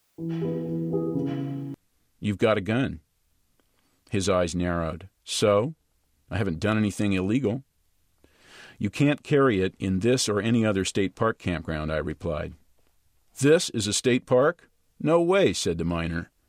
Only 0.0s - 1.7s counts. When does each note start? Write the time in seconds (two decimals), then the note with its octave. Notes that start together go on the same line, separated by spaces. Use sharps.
0.18 E3
0.41 B3 E4 G#4
0.66 E3
0.90 B3 E4 G#4
1.14 C#3